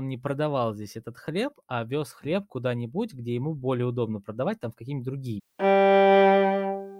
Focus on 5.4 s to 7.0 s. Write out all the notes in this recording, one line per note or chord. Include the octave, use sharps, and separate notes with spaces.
G3